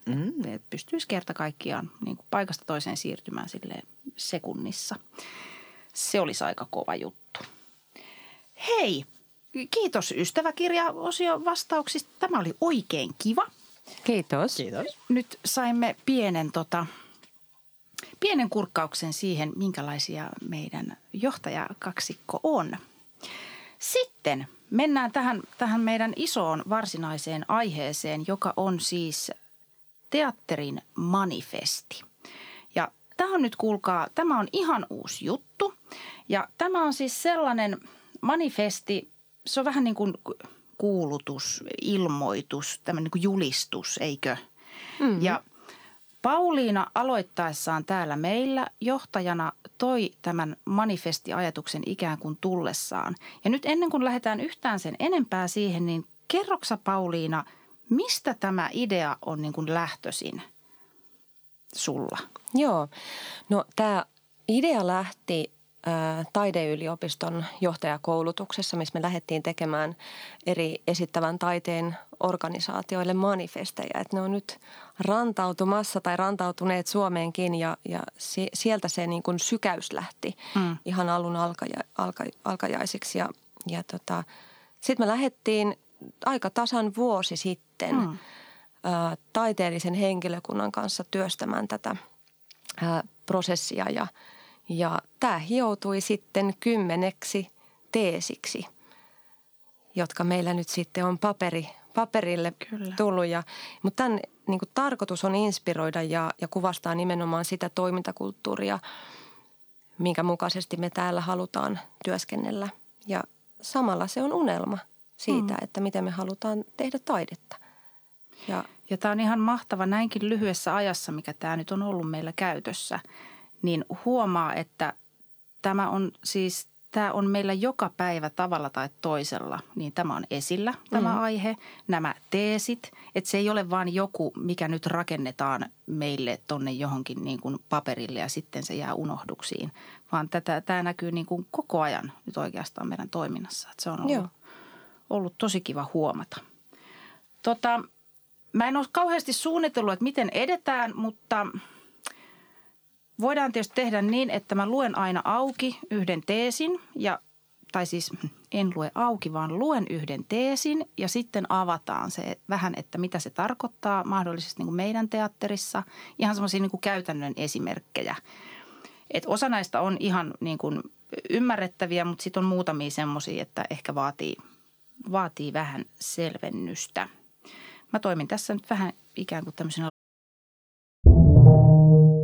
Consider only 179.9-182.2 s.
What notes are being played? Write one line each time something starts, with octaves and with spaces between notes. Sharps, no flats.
E2
E3
D3
B2
D#3